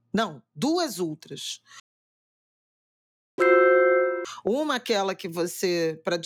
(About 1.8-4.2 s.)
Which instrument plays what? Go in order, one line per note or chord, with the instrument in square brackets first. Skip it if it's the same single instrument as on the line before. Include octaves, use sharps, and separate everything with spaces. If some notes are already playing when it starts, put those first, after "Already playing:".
[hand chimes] F4 F#4 C5 E6 G6 C7